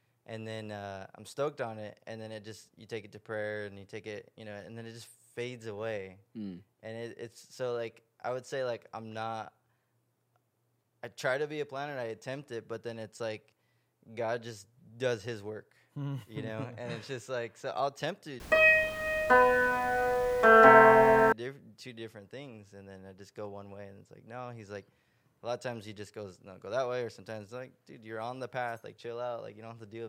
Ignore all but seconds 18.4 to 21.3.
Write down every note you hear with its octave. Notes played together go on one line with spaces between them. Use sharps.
D#5
B3
A3
C3